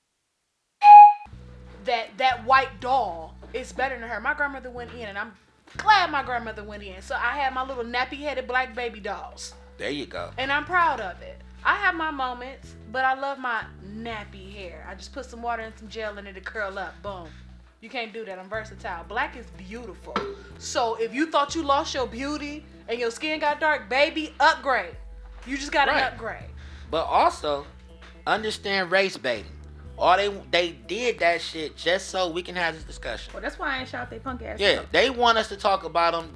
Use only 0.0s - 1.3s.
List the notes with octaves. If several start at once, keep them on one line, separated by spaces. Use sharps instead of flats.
G#5